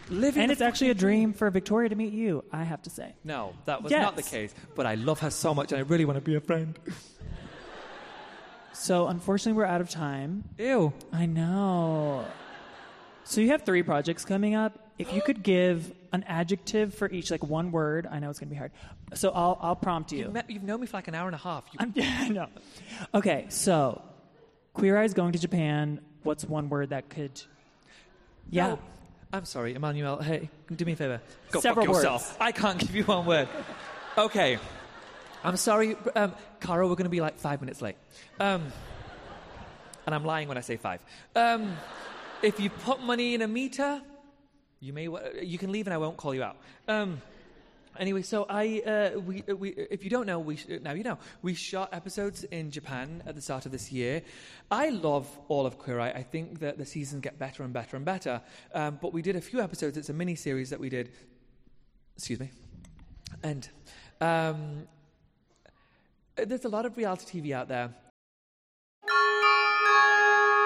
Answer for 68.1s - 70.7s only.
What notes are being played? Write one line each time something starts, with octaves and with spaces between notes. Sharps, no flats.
G#4 C#6 F6 A6
C#6 D#6 D7
G#4 C#6 G#6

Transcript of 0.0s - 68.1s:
Living and it's actually a dream for Victoria to meet you, I have to say. no, that was Yes. not the case. But I love her so much and I really want to be a friend. So, unfortunately, we're out of time. Ew. I know. So, you have three projects coming up. If you could give an adjective for each, like one word, I know it's going to be hard. So, I'll, I'll prompt you. You've, met, you've known me for like an hour and a half. You, I'm, yeah, I know. Okay, so Queer Eye's going to Japan. What's one word that could. Yeah. No. I'm sorry, Emmanuel. Hey, do me a favor. Go Several fuck yourself. words. I can't give you one word. Okay. I'm sorry, um, we're going to be like five minutes late. Um, and I'm lying when I say five. Um, if you put money in a meter, you may you can leave and I won't call you out. Um, anyway, so I uh, we, uh, we if you don't know, we now you know we shot episodes in Japan at the start of this year. I love all of Queer Eye. I think that the seasons get better and better and better. Um, but we did a few episodes. It's a mini series that we did. Excuse me, and. Um, there's a lot of reality TV out there.